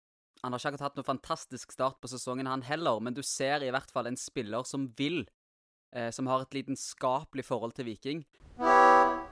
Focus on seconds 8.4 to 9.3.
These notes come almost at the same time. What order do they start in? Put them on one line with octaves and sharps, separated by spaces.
B3 E4 G4 C#5